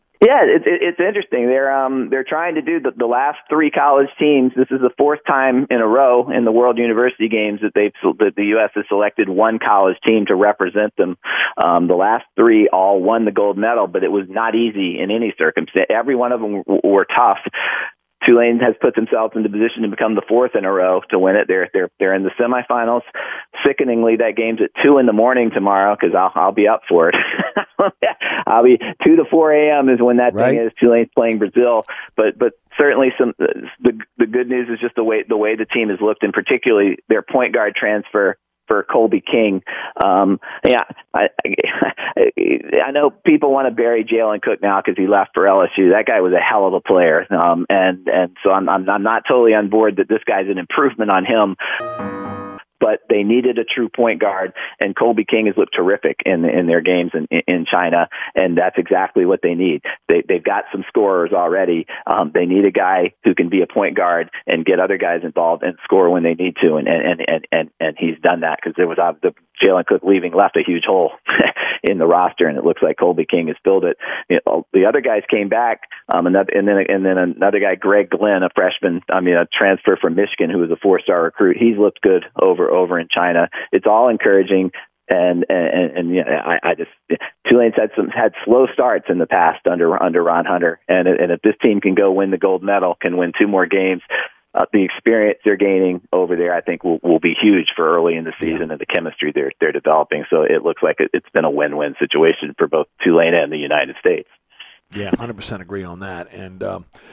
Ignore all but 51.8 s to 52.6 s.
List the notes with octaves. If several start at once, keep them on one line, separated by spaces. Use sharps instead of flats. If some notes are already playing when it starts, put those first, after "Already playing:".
Already playing: A#2 D#5
G2
G2